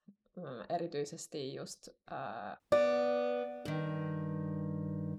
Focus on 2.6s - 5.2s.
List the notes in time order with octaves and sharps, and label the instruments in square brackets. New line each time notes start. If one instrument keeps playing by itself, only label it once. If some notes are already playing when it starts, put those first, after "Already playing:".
[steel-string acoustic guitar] B3 [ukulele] D5
[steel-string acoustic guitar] G2 D#3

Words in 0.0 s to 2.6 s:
mm, erityisesti just ää,